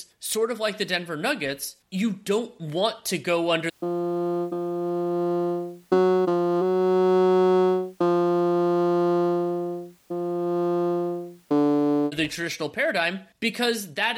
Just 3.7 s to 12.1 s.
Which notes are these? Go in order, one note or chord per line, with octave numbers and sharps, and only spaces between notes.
F3
F3
F#3
F3
F#3
F3
F3
D3